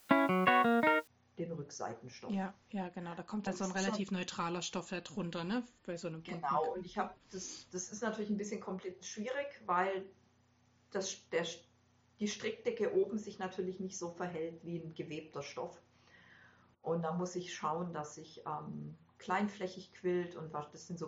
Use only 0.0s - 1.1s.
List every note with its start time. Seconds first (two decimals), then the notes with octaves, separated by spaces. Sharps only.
0.11 C#4 E4
0.29 F#3
0.47 B3 F#4 C#5
0.64 A#3
0.83 D#4 A#4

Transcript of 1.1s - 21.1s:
den Rückseitenstoff. Ja, ja, genau. Da kommt dann so ein relativ neutraler Stoff drunter, ne? Bei so einem Genau. Punkt. Und ich habe das, das ist natürlich ein bisschen komplett schwierig, weil das, der, die Strickdecke oben sich natürlich nicht so verhält wie ein gewebter Stoff. Und da muss ich schauen, dass ich ähm, kleinflächig quillt und was, das sind so